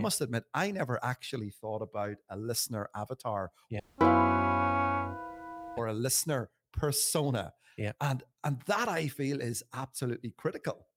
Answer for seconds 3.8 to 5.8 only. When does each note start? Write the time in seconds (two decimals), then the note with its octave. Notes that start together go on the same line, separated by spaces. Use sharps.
4.01 F#2 B3 C#4 E4 F#4 B4 C5 F5